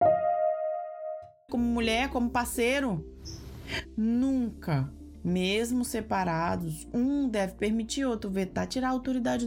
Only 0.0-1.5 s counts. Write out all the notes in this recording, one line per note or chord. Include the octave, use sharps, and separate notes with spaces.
D#5 F5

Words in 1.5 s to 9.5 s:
como mulher, como parceiro. Nunca mesmo separados, um deve permitir outro vetar, tirar a autoridade